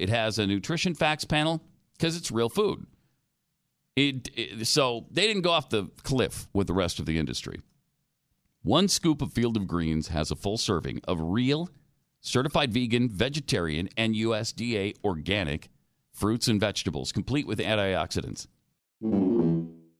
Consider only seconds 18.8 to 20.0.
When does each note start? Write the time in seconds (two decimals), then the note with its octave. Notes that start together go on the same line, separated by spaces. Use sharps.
19.03 A2
19.12 G2
19.20 F#2
19.29 A#2
19.38 E2